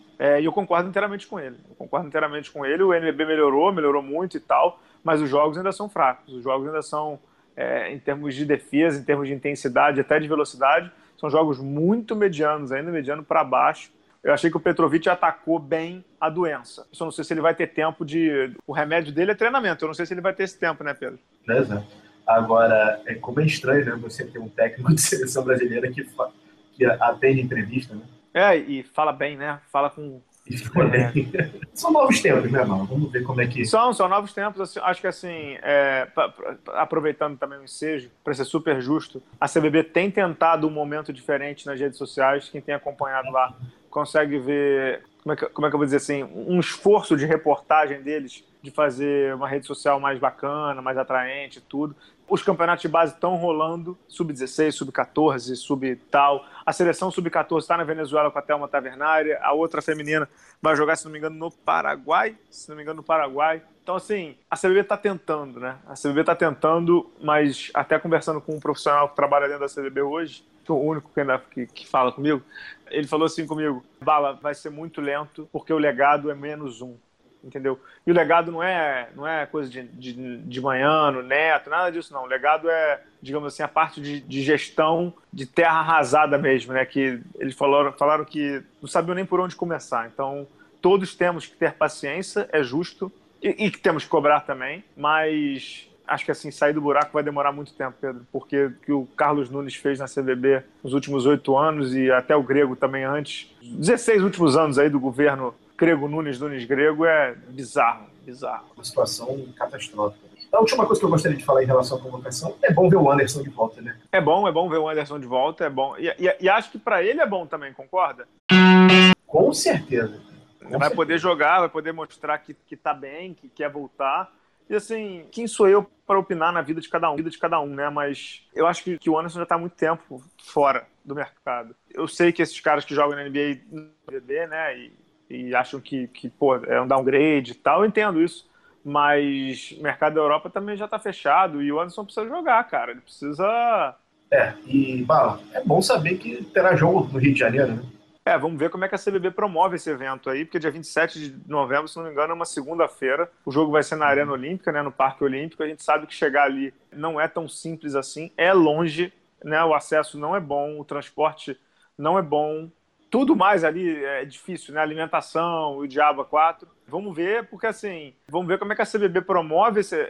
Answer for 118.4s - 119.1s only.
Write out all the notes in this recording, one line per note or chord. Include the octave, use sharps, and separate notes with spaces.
F#3
F#3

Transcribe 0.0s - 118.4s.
É, e eu concordo inteiramente com ele. Eu concordo inteiramente com ele. O NBB melhorou, melhorou muito e tal, mas os jogos ainda são fracos. Os jogos ainda são, é, em termos de defesa, em termos de intensidade, até de velocidade, são jogos muito medianos, ainda mediano para baixo. Eu achei que o Petrovic atacou bem a doença. Eu só não sei se ele vai ter tempo de. O remédio dele é treinamento. Eu não sei se ele vai ter esse tempo, né, Pedro? Exato. Agora, é como é estranho, né? Você ter um técnico de seleção brasileira que, que atende entrevista, né? É, e fala bem, né? Fala com é. São novos tempos, né, mano? Vamos ver como é que. São, são novos tempos. Assim, acho que, assim, é, pra, pra, aproveitando também o ensejo, para ser super justo, a CBB tem tentado um momento diferente nas redes sociais. Quem tem acompanhado lá consegue ver. Como é, que, como é que eu vou dizer assim? Um esforço de reportagem deles de fazer uma rede social mais bacana, mais atraente, tudo. Os campeonatos de base estão rolando, sub-16, sub-14, sub-tal. A seleção sub-14 está na Venezuela com a Thelma Tavernari, a outra feminina vai jogar, se não me engano, no Paraguai, se não me engano, no Paraguai. Então, assim, a CBB está tentando, né? A CBB está tentando, mas até conversando com um profissional que trabalha dentro da CBB hoje, é o único que, ainda, que, que fala comigo, ele falou assim comigo: Bala, vai ser muito lento porque o legado é menos um entendeu? E o legado não é, não é coisa de, de, de manhã, no neto, nada disso não. O legado é, digamos assim, a parte de, de gestão de terra arrasada mesmo, né? Que eles falaram, falaram que não sabiam nem por onde começar. Então, todos temos que ter paciência, é justo, e, que temos que cobrar também, mas acho que assim, sair do buraco vai demorar muito tempo, Pedro, porque o que o Carlos Nunes fez na CBB nos últimos oito anos e até o Grego também antes, 16 últimos anos aí do governo Grego Nunes, Nunes Grego, é bizarro, bizarro. Uma situação catastrófica. A última coisa que eu gostaria de falar em relação à convocação é bom ver o Anderson de volta, né? É bom, é bom ver o Anderson de volta, é bom. E, e, e acho que para ele é bom também, concorda?